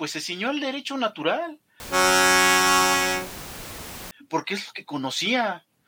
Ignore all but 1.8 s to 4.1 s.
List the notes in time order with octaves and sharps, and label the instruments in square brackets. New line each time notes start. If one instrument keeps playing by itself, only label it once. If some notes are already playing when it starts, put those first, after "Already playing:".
[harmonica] F#3 C#4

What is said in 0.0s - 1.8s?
Pues se ciñó al derecho natural,